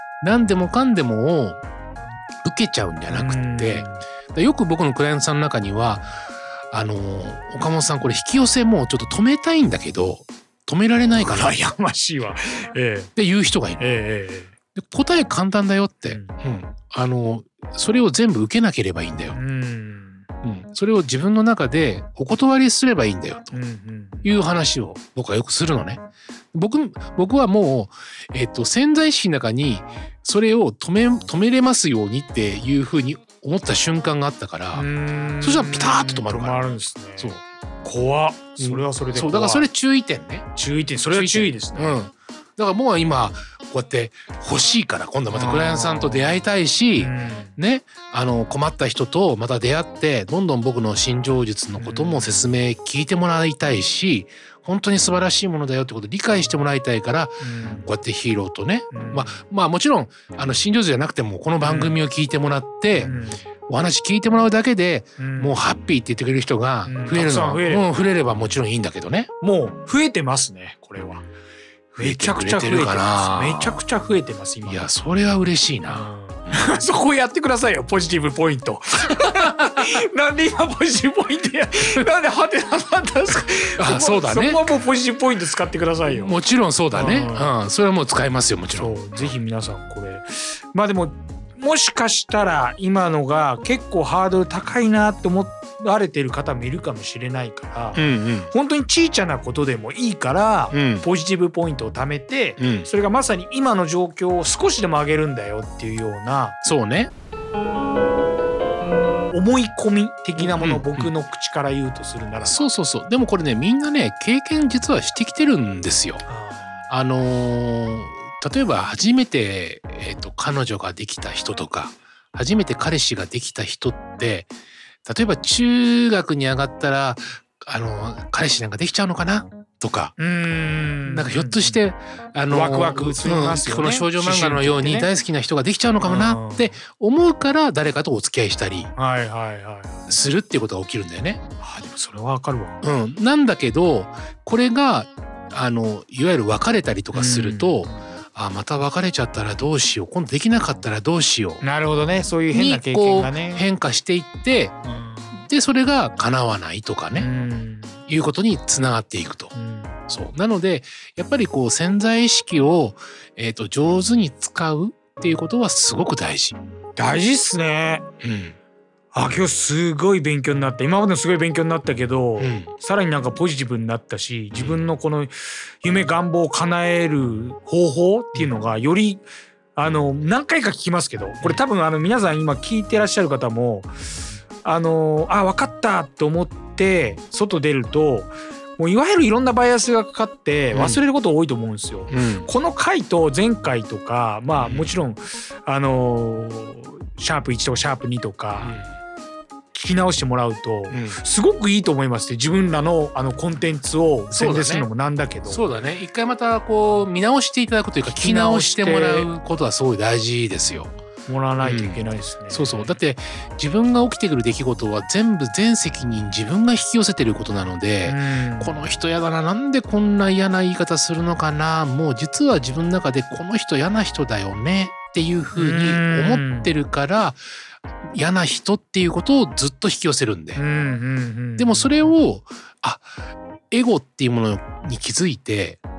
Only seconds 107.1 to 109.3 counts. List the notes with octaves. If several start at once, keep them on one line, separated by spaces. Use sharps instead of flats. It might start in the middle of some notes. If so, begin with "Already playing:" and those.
A4
G#3
A#4
C#4
E4 B4
E4 B4
A4 B4
A#3 C5
F3
B4
D4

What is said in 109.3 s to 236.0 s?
思い込み的なものをうんうん僕の口から言うとするならば、そうそうそう。でもこれね、みんなね、経験実はしてきてるんですよ。ああのー例えば初めて、えっ、と、彼女ができた人とか、初めて彼氏ができた人って、例えば中学に上がったら、あの、彼氏なんかできちゃうのかな？とか、なんかひょっとして、あの、ワクワクねうんこの少女漫画のように大好きな人ができちゃうのかもな？って思うから、誰かとお付き合いしたりはいはいはい。するっていうことが起きるんだよね。あでもそれはわかるわ。うん。なんだけど、これが、あの、いわゆる別れたりとかすると、あ、また別れちゃったらどうしよう。今度できなかったらどうしよう。なるほどね。そういう変な経験がね。変化していって、うんで、それが叶わないとかうね、んいうことにつながっていくと。うんそう。なので、やっぱりこう潜在意識を、えっ、と、上手に使うっていうことはすごく大事。大事っすねうん。あ今日すごい勉強になった今までもすごい勉強になったけど、うん。さらになんかポジティブになったし自分のこの夢願望を叶える方法っていうのがよりあの何回か聞きますけどこれ多分あの皆さん今聞いてらっしゃる方もあのあ分かったって思って外出るともういわゆるいろんなバイアスがかかって忘れること多いと思うんですよ。うん。この回と前回とかまあもちろんあの シャープ1とかシャープ2とか 聞き直してもらうと、うん。すごくいいと思いますって自分らのあのコンテンツを宣伝するのもなんだけどそうだね。一回またこう見直していただくというか聞き直してもらうことはすごい大事ですよ。もらわないといけないですね。そうそう。だって自分が起きてくる出来事は全部全責任自分が引き寄せてることなので、うんこの人嫌だな。なんでこんな嫌な言い方するのかな？もう実は自分の中でこの人嫌な人だよね？っていうふうに思ってるから、嫌な人っていうことをずっと引き寄せるんでうん。うんうんでもそれを、あ、エゴっていうものに気づいて、